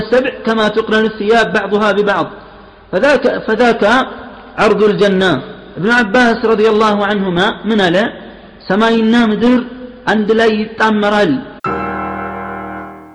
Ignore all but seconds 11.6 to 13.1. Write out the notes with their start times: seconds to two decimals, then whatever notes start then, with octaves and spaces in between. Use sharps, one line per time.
11.64 D#1 D#2 E6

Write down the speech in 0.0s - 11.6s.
السبع كما تقرن الثياب بعضها ببعض فذاك, فذاك عرض الجنة ابن عباس رضي الله عنهما من ألا سماينا مدر عند لا يتأمرال